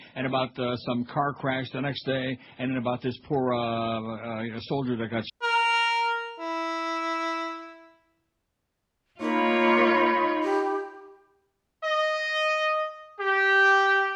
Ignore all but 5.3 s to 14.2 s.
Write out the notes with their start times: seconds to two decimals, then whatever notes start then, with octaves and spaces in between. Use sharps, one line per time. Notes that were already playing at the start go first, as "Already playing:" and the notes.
5.43 A#4
6.39 E4
9.20 A#3 D#4 F4 C#5 B5
10.43 G4
11.84 D#5
13.19 G4